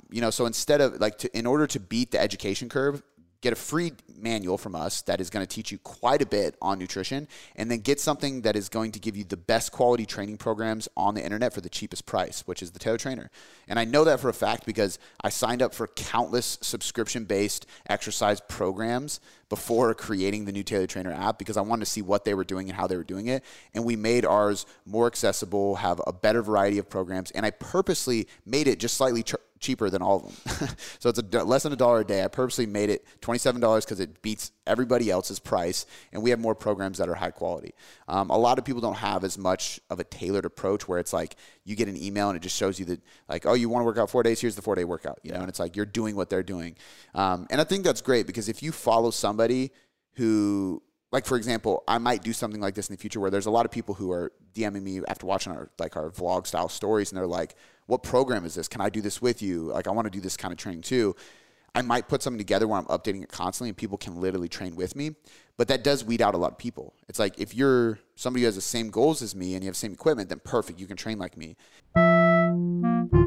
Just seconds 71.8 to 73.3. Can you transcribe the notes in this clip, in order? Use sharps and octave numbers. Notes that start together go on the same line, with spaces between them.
F3 E5
A#3
D1 D2 E3 F4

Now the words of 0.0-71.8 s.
You know, so instead of like to, in order to beat the education curve, get a free manual from us that is going to teach you quite a bit on nutrition, and then get something that is going to give you the best quality training programs on the internet for the cheapest price, which is the Taylor Trainer. And I know that for a fact because I signed up for countless subscription based exercise programs before creating the new Taylor Trainer app because I wanted to see what they were doing and how they were doing it. And we made ours more accessible, have a better variety of programs, and I purposely made it just slightly cheaper than all of them. so it's a, less than a dollar a day. I purposely made it $27 because it beats everybody else's price, and we have more programs that are high quality. Um, a lot of people don't have as much of a tailored approach where it's like you get an email and it just shows you that, like, oh, you want to work out four days? Here's the four day workout. You know, and it's like you're doing what they're doing. Um, and I think that's great because if you follow somebody who like for example, I might do something like this in the future where there's a lot of people who are DMing me after watching our like our vlog style stories and they're like, "What program is this? Can I do this with you? Like I want to do this kind of training too." I might put something together where I'm updating it constantly and people can literally train with me. But that does weed out a lot of people. It's like if you're somebody who has the same goals as me and you have the same equipment, then perfect, you can train like me